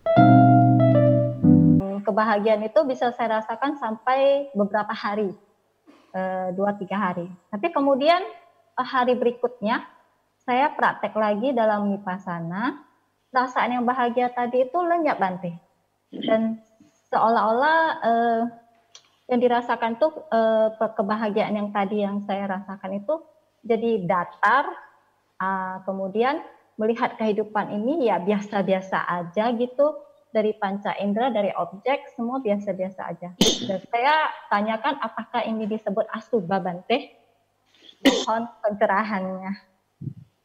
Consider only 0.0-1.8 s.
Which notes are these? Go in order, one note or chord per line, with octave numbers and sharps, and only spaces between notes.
E5
B2 G3 C4 D#4 F5
E5
D5
G2 E3 G3 B3 D4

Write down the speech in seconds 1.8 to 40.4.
kebahagiaan itu bisa saya rasakan sampai beberapa hari, dua tiga hari. Tapi kemudian hari berikutnya saya praktek lagi dalam vipassana perasaan yang bahagia tadi itu lenyap Bante. Dan seolah-olah uh, yang dirasakan tuh uh, kebahagiaan yang tadi yang saya rasakan itu jadi datar, uh, kemudian melihat kehidupan ini ya biasa-biasa aja gitu dari panca indera, dari objek semua biasa-biasa aja. Dan saya tanyakan apakah ini disebut asuba Bante? Mohon pencerahannya.